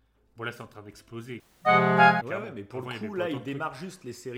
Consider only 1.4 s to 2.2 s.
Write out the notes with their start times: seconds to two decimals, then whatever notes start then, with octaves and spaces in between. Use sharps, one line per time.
1.65 C3 F3 G#3 D#5 F#5
1.97 F5 G#5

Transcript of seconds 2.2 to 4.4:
Ouais, ouais, mais pour le coup, là, ils démarrent juste les séries.